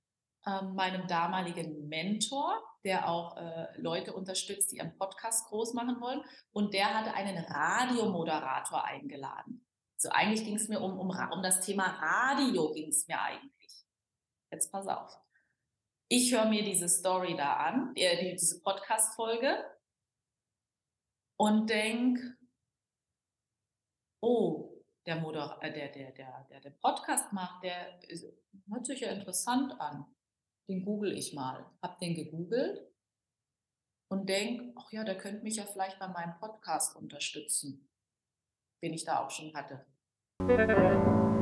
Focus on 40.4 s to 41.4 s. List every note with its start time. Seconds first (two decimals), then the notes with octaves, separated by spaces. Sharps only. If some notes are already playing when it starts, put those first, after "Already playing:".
Already playing: F#2
40.49 B3
40.57 A3
40.68 A3
40.74 G3
40.77 A1 A2 F#3
40.88 G3
40.94 G2
41.06 A1 A2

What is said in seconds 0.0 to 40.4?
meinem damaligen Mentor, der auch äh, Leute unterstützt, die ihren Podcast groß machen wollen. Und der hatte einen Radiomoderator eingeladen. So eigentlich ging es mir um, um, um das Thema Radio ging es mir eigentlich. Jetzt pass auf. Ich höre mir diese Story da an, äh, diese Podcast-Folge und denke, oh, der, Moder äh, der, der, der, der, der Podcast macht, der hört sich ja interessant an den google ich mal. Hab den gegoogelt und denk, ach ja, der könnte mich ja vielleicht bei meinem Podcast unterstützen, den ich da auch schon hatte.